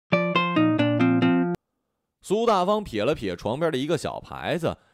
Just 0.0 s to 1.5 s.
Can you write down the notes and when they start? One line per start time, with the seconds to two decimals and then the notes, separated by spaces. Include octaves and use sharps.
0.12 F3 D5
0.35 F3 C5
0.56 A#2 D#4
0.79 A#2 D4
1.00 F3 C4
1.22 F3 C4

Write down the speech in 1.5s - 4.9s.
苏大方撇了撇床边的一个小牌子。